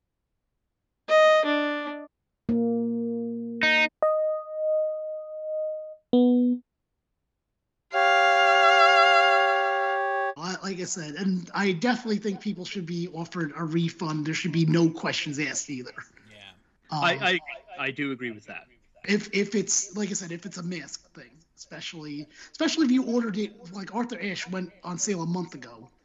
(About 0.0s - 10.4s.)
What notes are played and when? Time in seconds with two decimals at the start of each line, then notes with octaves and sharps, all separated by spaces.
1.09 D#5
1.45 D4
2.49 A#3
3.63 D#4
4.02 D#5
6.13 B3
7.94 G4 C#5 F5